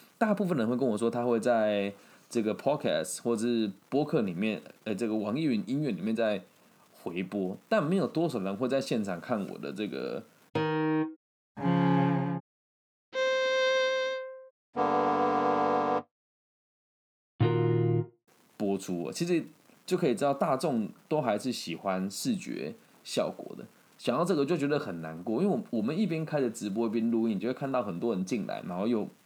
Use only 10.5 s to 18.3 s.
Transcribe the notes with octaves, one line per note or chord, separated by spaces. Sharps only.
D#3
C#3 F3
C5
G2 D3 A#3 B3
A#2 D#3 F4 F#4 A#4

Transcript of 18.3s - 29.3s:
播出。其实就可以知道大众都还是喜欢视觉效果的，想到这个就觉得很难过，因为我我们一边开着直播一边录音，就会看到很多人进来，然后又。